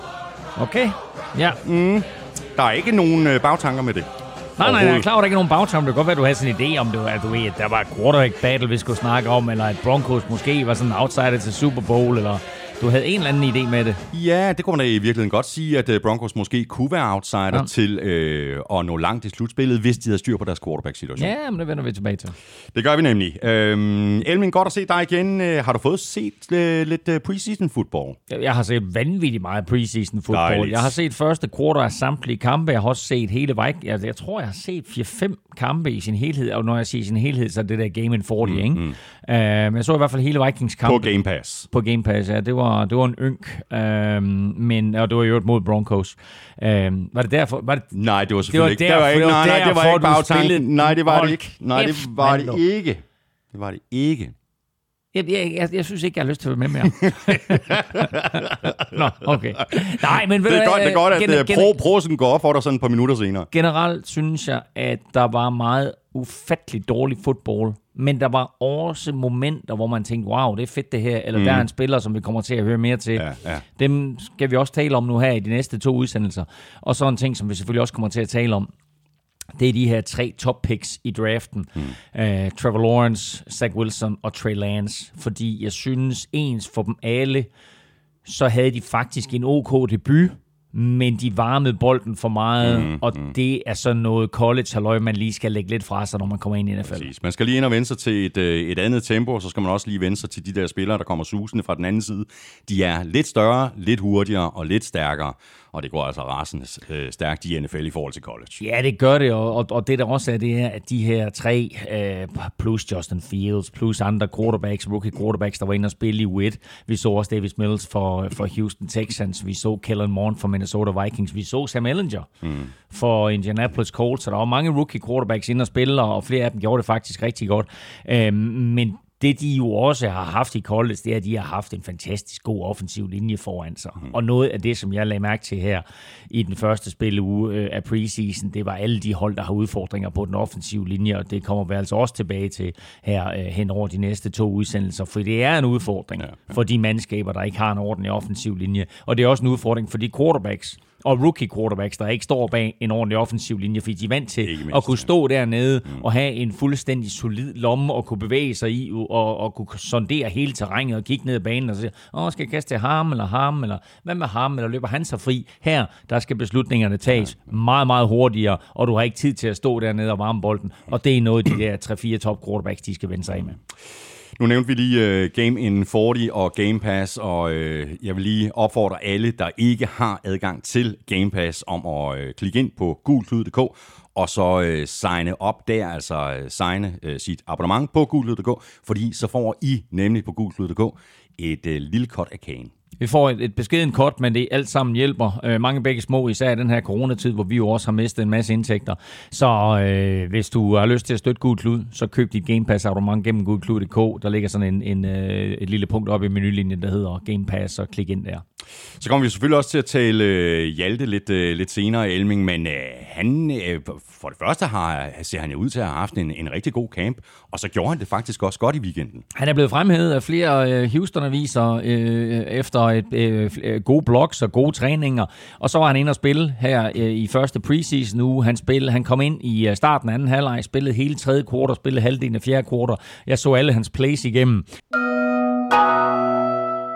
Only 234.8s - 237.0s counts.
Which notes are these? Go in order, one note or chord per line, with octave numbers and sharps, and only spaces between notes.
B3 D#5 F6
B2 B4 E5 G#5 A#5 C#6 D#6 F#6